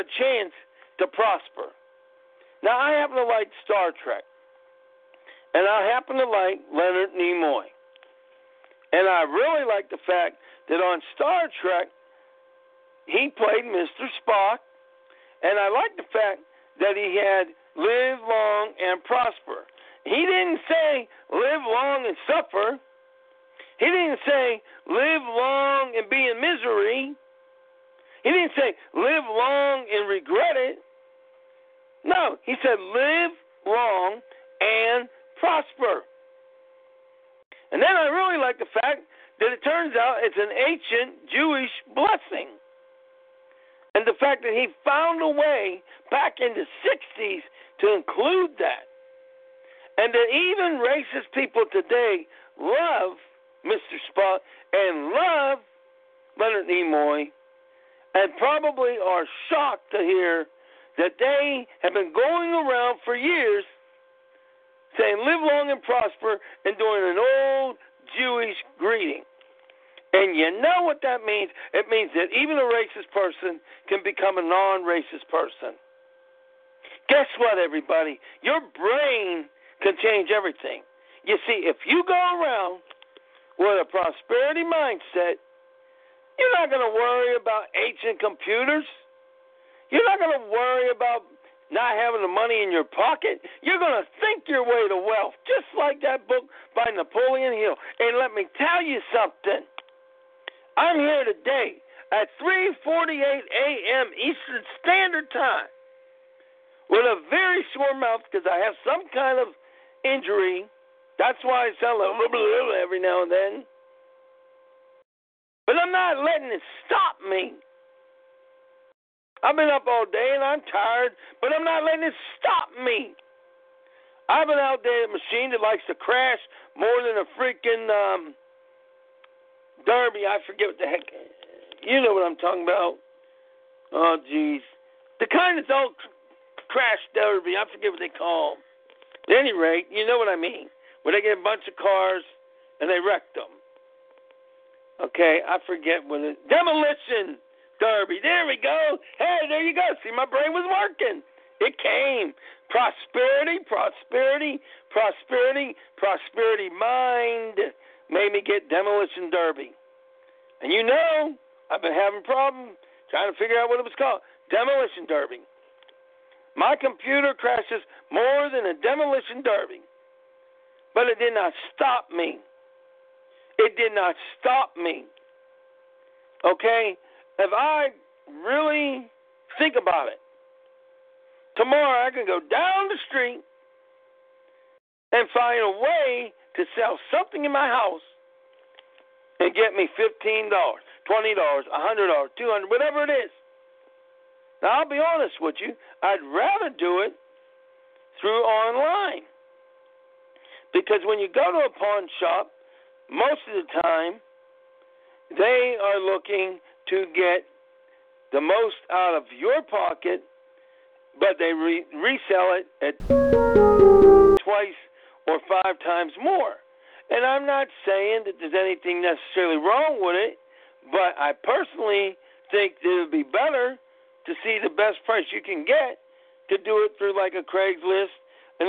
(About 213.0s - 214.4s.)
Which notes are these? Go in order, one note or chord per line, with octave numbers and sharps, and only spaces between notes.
B3 C#5
A#4
G#3 G#4
G4
E4 G4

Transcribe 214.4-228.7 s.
twice or five times more. And I'm not saying that there's anything necessarily wrong with it, but I personally think it would be better to see the best price you can get to do it through like a Craigslist, and